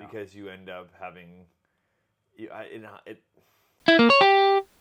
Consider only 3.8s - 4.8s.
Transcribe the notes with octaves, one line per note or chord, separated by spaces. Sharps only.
E4
A#3
C#5
G4